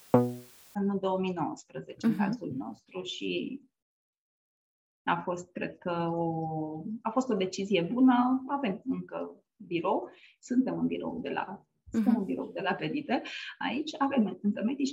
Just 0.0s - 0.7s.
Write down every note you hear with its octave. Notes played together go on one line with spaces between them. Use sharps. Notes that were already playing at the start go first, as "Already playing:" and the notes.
B2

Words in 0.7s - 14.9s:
în 2019 uh-huh. în mhm. cazul nostru și a fost, cred că, o, a fost o decizie bună. Avem încă birou, suntem în birou de la suntem uh-huh. în birou de la Pedite. Aici avem încă medici